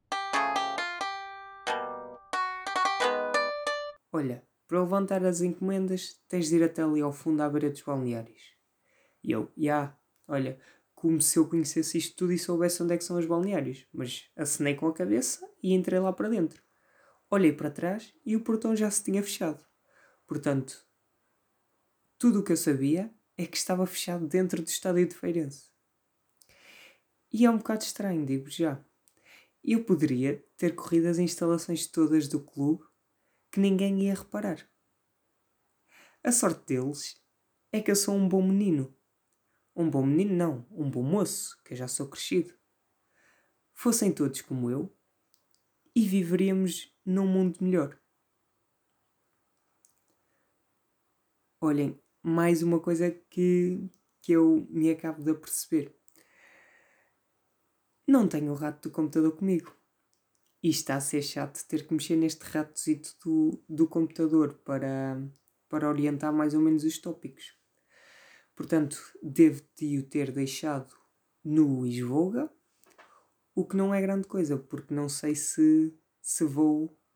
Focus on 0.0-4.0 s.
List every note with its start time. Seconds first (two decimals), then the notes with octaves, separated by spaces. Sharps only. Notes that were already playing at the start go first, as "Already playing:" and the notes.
0.12 G4
0.33 C#3 F3 A3 G#4
0.56 G4
0.78 F4
1.01 G4
1.67 B2 G3 A#3
2.33 F#4
2.66 G4
2.76 F#4
2.85 G4
3.00 D#3 G#3 B3 B4
3.34 D5
3.67 D5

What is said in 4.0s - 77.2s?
Olha, para levantar as encomendas tens de ir até ali ao fundo à beira dos balneários. E eu, já, yeah, olha, como se eu conhecesse isto tudo e soubesse onde é que são os balneários. Mas acenei com a cabeça e entrei lá para dentro. Olhei para trás e o portão já se tinha fechado. Portanto, tudo o que eu sabia é que estava fechado dentro do estádio de Feirense. E é um bocado estranho, digo já. Eu poderia ter corrido as instalações todas do clube que ninguém ia reparar. A sorte deles é que eu sou um bom menino um bom menino, não, um bom moço, que eu já sou crescido. Fossem todos como eu e viveríamos num mundo melhor. Olhem, mais uma coisa que, que eu me acabo de aperceber. Não tenho o rato do computador comigo. E está a ser chato ter que mexer neste ratozito do, do computador para, para orientar mais ou menos os tópicos. Portanto, devo-te o ter deixado no Isvoga, o que não é grande coisa, porque não sei se, se vou